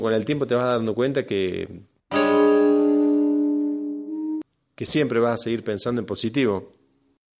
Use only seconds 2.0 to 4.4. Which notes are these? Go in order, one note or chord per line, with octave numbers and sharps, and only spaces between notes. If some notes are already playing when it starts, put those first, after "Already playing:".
G3 G#3 D4 C#5
D#4